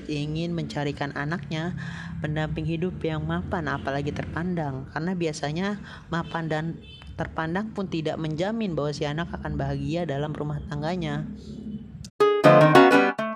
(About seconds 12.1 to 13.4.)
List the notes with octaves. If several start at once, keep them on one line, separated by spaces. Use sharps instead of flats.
G#4
D3 F3 A3 B3 C5 D#5
D#3 C4
B3 C#4 F#4 F5 F#5 A#5
G3 B3 C#4 B4
A3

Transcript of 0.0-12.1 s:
Ingin mencarikan anaknya pendamping hidup yang mapan apalagi terpandang. Karena biasanya mapan dan terpandang pun tidak menjamin bahwa si anak akan bahagia dalam rumah tangganya.